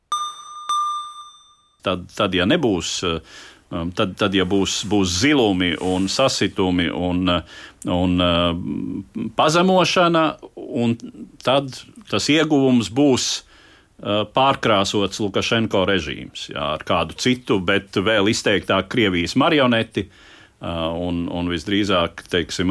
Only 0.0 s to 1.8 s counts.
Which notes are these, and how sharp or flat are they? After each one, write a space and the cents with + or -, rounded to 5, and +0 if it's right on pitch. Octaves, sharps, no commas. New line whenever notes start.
D6 +40
D6 +30